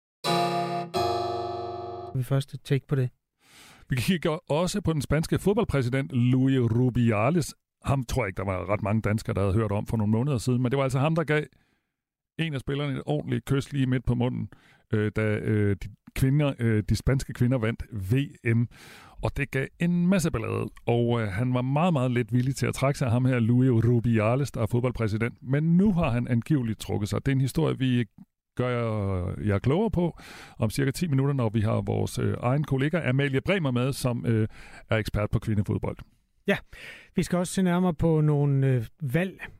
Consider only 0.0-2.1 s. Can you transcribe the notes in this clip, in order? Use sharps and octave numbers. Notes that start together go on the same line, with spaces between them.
C#3 F3 A#3 C#4 D4 B4
F#2 A#2 G#5